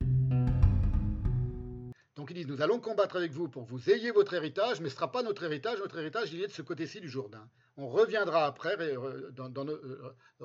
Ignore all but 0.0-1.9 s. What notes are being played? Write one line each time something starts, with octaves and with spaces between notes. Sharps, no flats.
C3
B2
F2
G2
G#2
G#2
B2